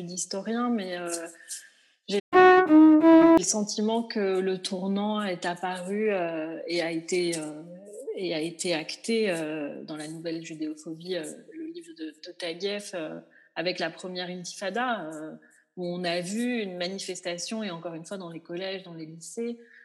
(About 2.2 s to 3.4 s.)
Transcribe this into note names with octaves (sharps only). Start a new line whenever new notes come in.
F#4
D#4
E4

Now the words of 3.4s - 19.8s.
le sentiment que le tournant est apparu euh, et, a été, et a été acté dans la nouvelle judéophobie, le livre de, de avec la première intifada, où on a vu une manifestation, et encore une fois dans les collèges, dans les lycées,